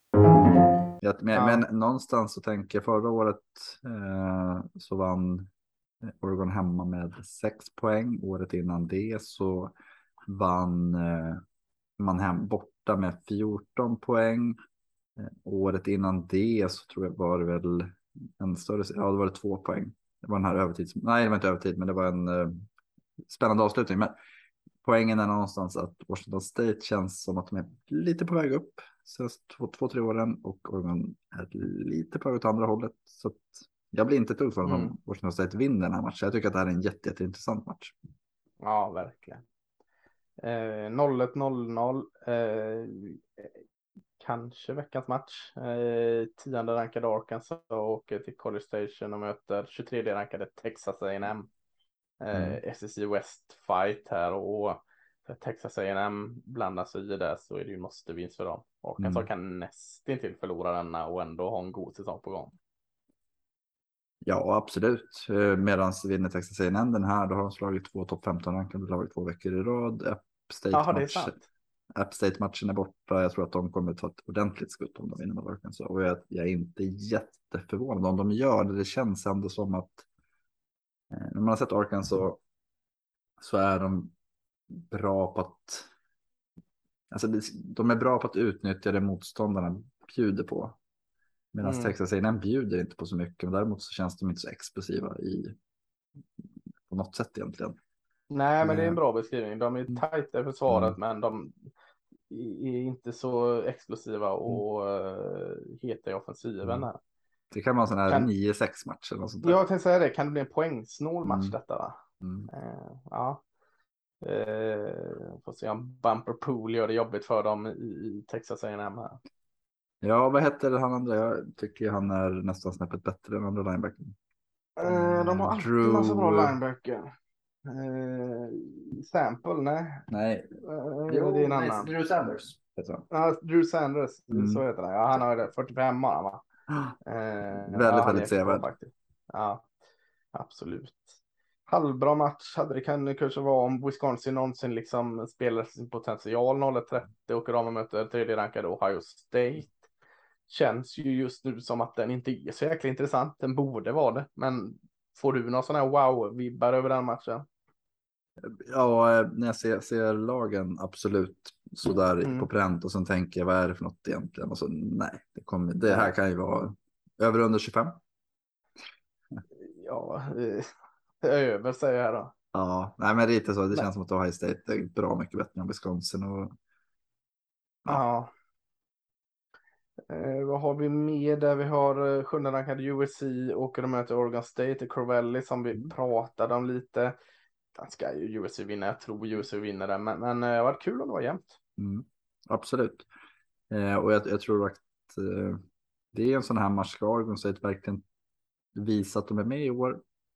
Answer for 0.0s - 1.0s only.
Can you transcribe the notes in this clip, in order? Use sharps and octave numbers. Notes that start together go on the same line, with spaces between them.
G#2
E3
G2
F2
F3